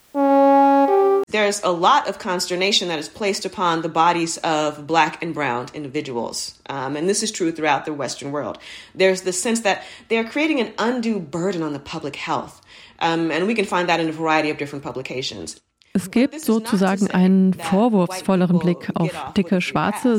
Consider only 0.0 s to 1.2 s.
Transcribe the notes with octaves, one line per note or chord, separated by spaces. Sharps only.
C#4
G4